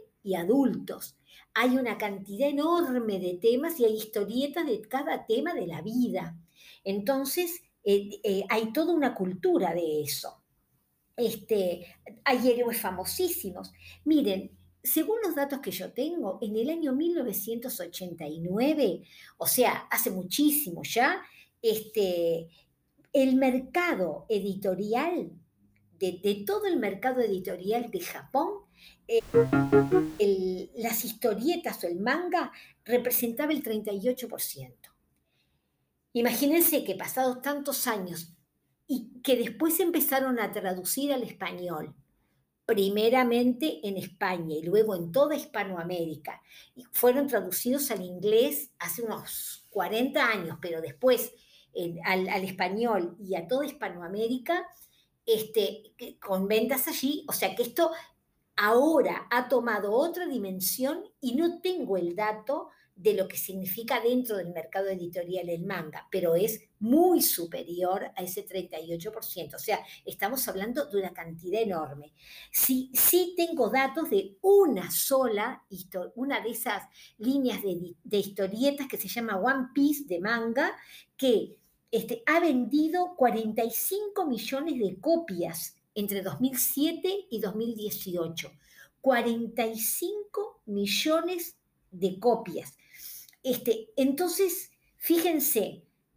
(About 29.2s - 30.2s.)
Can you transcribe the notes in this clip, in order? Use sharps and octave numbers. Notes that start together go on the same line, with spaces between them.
C3 A#4
C#3
C#3 G#4
D#3 F#4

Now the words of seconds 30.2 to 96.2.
las historietas o el manga representaba el 38%. Imagínense que pasados tantos años y que después empezaron a traducir al español, primeramente en España y luego en toda Hispanoamérica, y fueron traducidos al inglés hace unos 40 años, pero después al, español y a toda Hispanoamérica, este, con ventas allí, o sea que esto ahora ha tomado otra dimensión y no tengo el dato de lo que significa dentro del mercado editorial el manga, pero es muy superior a ese 38%. O sea, estamos hablando de una cantidad enorme. Sí, sí tengo datos de una sola, una de esas líneas de, historietas que se llama One Piece de manga, que este, ha vendido 45 millones de copias entre 2007 y 2018. 45 millones de copias. Este, entonces, fíjense,